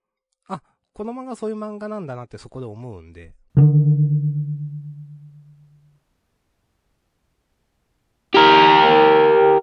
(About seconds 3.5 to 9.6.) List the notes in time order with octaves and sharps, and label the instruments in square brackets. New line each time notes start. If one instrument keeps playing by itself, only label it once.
[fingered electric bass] D3 D#3
[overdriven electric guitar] G4 A#4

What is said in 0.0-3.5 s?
あ、この漫画そういう漫画なんだなってそこで思うんで。